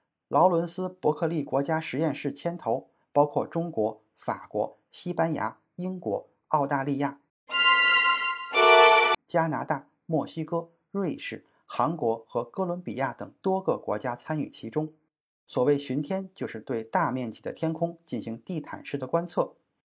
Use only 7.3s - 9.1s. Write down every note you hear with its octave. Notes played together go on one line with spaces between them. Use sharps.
C6 F6 B6
F#4 A4 A#4 E5 D6 F#6